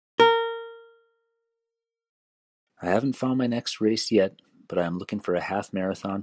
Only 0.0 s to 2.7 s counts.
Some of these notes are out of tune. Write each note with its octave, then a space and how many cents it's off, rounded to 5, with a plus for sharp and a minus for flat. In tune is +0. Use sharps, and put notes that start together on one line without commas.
A#4 -20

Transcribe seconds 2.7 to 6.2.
I haven't found my next race yet, but I am looking for a half marathon